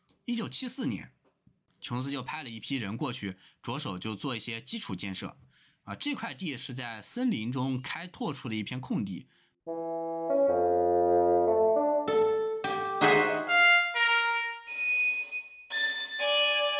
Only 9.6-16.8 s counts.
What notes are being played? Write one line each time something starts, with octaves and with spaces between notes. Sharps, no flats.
E3
C#4
F2
A3
D4
A4
G4
D#4 F#4 G#4 C5 E5 F#5
F5
A#4
D#7
A6
D5 G#5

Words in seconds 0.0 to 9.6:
一九七四年，琼斯就派了一批人过去，着手就做一些基础建设。啊，这块地是在森林中开拓出的一片空地，